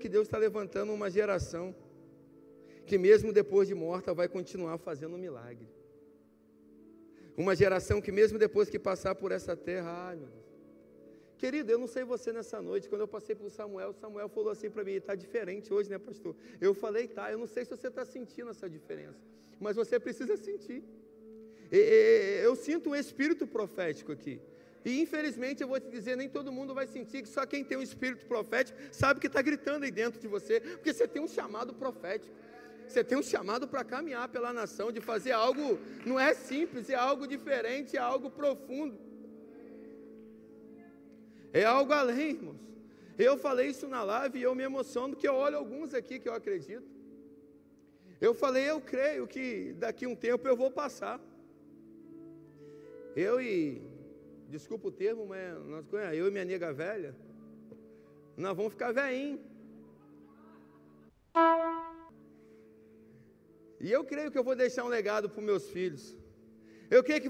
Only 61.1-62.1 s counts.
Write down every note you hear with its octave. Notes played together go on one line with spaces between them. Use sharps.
E4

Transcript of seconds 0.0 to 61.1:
que Deus está levantando uma geração que, mesmo depois de morta, vai continuar fazendo um milagre. Uma geração que, mesmo depois que passar por essa terra, ai meu Deus, Querido, eu não sei você nessa noite, quando eu passei por Samuel, Samuel falou assim para mim, está diferente hoje, né, pastor? Eu falei, tá, eu não sei se você está sentindo essa diferença, mas você precisa sentir. Eu sinto um espírito profético aqui. E infelizmente eu vou te dizer, nem todo mundo vai sentir que só quem tem um espírito profético sabe que está gritando aí dentro de você, porque você tem um chamado profético. Você tem um chamado para caminhar pela nação, de fazer algo, não é simples, é algo diferente, é algo profundo. É algo além, irmãos. Eu falei isso na live e eu me emociono porque eu olho alguns aqui que eu acredito. Eu falei, eu creio que daqui um tempo eu vou passar. Eu e, desculpa o termo, mas nós, eu e minha nega velha, nós vamos ficar velhinhos.